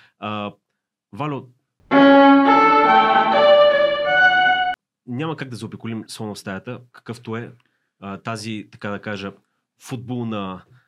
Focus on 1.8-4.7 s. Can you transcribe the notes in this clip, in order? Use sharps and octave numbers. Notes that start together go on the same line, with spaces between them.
C#4
D4 A4
A3 G5
D5
D5
F#5